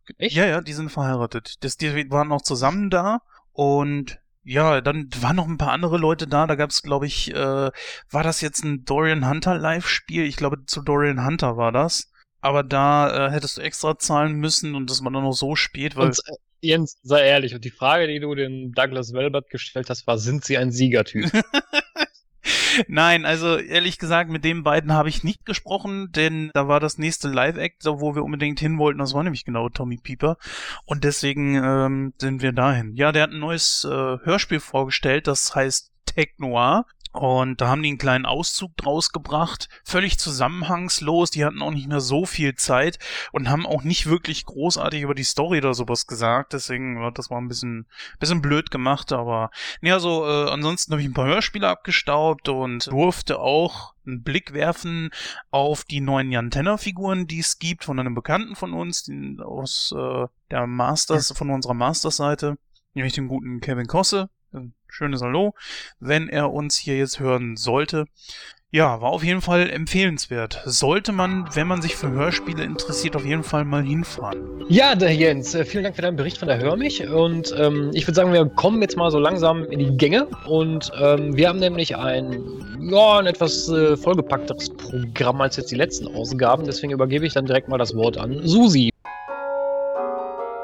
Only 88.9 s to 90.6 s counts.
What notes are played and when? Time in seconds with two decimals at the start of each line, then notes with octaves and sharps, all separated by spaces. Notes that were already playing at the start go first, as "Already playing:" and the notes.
89.05 F#5 G#5 B5 C6
89.28 C#4 B4 A5 A#5
89.95 A3 B3 G4 G#4
90.18 A#5
90.38 A#3 C#5 E5 F5